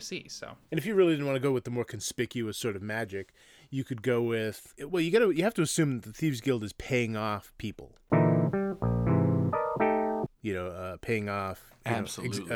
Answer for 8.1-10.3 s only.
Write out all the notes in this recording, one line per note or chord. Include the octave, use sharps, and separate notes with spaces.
A#2 D3 E3 D#4 E4
G3
A#1
G#2 C3 E3
A#4 B4 D5 D#5 A5
A3 D#4 G4 A4 G5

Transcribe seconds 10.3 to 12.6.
You know, uh, paying off you know, ex- Absolutely.